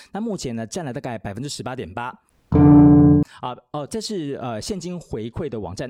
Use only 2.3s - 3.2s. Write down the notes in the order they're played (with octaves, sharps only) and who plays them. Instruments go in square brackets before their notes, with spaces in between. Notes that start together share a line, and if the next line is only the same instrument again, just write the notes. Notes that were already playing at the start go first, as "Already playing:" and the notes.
[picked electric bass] F1 D3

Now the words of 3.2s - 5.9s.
啊哦，这是呃现金回馈的网站。